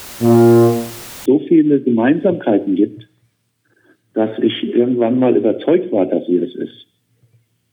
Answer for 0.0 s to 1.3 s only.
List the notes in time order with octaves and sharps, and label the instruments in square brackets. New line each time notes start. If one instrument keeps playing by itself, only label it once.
[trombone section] A#2